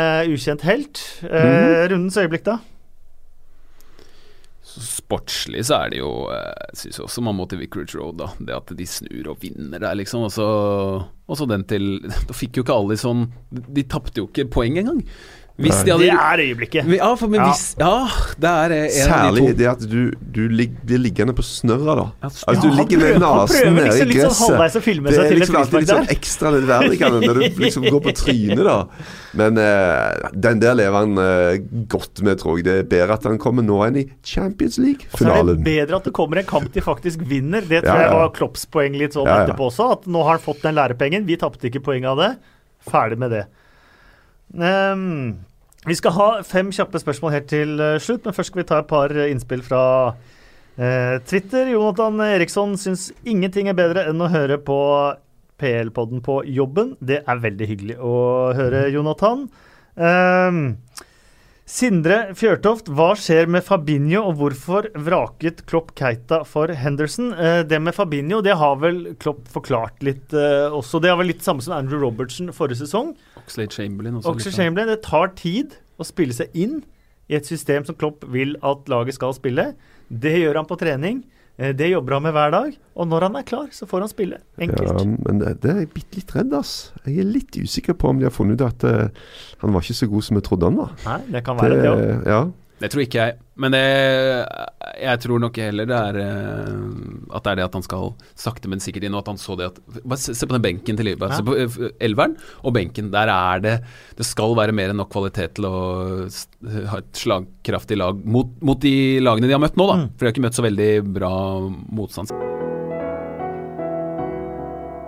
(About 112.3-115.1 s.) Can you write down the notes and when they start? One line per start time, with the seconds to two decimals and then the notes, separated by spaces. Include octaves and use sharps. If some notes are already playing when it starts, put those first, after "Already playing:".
Already playing: E1 E2 B3 F#4 G#4 B4
112.41 B3 B4
112.60 E3 B3 B4
112.91 E5
113.00 E2 C#4 C#5
113.39 C#3 F#4 F#5
113.78 E3 E4 E5
114.18 C#2 F#4 F#5
114.58 C#3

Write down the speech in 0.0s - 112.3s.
ukjent helt. Eh, Rundens øyeblikk, da? Så sportslig så er det jo eh, Jeg syns også man må til Vicarage Road, da. Det at de snur og vinner der, liksom. Og så, og så den til Da fikk jo ikke alle sånn De tapte jo ikke poeng engang. Hvis de hadde Det er øyeblikket. ja, for, men hvis, ja, det er eh, en Særlig av de to. det at du, du lig, blir liggende på snørra, da. Ja, Altså, du Ja, ligger med nesen nede i liksom sånn gresset. Det er liksom alltid litt sånn ekstra nødverdigende når du liksom går på trynet, da. Men uh, den der lever han uh, godt med, tror jeg. Det er bedre at han kommer nå enn i Champions League-finalen. det League-finalen. bedre at det kommer en kamp de faktisk vinner. Det tror Ja, ja. jeg var Klopps poeng litt sånn Ja, ja. etterpå også. At nå har han fått den lærepengen. Vi tapte ikke poeng av det. Ferdig med det. Ehm, vi skal ha fem kjappe spørsmål helt til eh, slutt, men først skal vi ta et par eh, innspill fra uh, Twitter. Jonathan Eriksson syns ingenting er bedre enn å høre på PL-podden på jobben. Det er veldig hyggelig å høre, Jonathan. Um, Sindre Fjørtoft, hva skjer med Fabinho, og hvorfor vraket Klopp Keita for Henderson? Det med Fabinho det har vel Klopp forklart litt også. Det er vel litt samme som Andrew Robertson forrige sesong. Oxlade Chamberlain også. Oxlade Chamberlain, det tar tid å spille seg inn i et system som Klopp vil at laget skal spille. Det gjør han på trening. Eh, Det jobber han med hver dag. Og når han er klar, så får han spille. Enkelt. Ja, men det, det er jeg bitte litt redd, ass. Jeg er litt usikker på om de har funnet ut at uh, han var ikke så god som jeg trodde han var. Nei, det kan være det. Det, ja. Det tror ikke jeg. Men det, jeg tror nok heller det er eh, at det er det at han skal sakte, men sikkert inn, og at han så det at Bare se, på den benken til Liverpool. Se på eh, elveren og benken. Der er det Det skal være mer enn nok kvalitet til å ha et slagkraftig lag mot, mot de lagene de har møtt nå, da. Mm. For de har ikke møtt så veldig bra motstand.